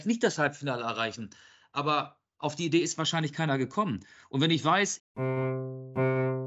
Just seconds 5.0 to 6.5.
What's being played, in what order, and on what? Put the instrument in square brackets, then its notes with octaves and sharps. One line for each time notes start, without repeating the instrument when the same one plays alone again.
[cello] C3
C3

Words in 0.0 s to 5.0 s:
nicht das Halbfinale erreichen aber auf die Idee ist wahrscheinlich keiner gekommen. Und wenn ich weiß,